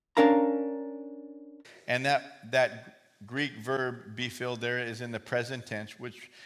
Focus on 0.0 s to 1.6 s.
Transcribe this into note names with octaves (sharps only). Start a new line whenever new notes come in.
C#4 D4 A#4 F5 A#5